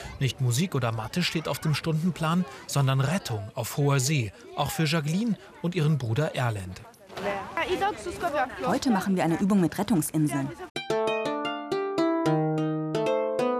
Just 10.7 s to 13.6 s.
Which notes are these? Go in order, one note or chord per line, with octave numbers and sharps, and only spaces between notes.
G5
A3
D#5
D4
F5
G4
E4
D#3
D#4
A3
C5
B3